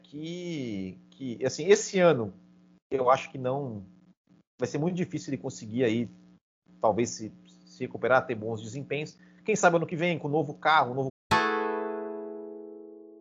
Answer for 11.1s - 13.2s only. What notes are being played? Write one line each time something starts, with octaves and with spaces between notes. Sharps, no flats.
A3 E4 F#4 G#4 A4 B4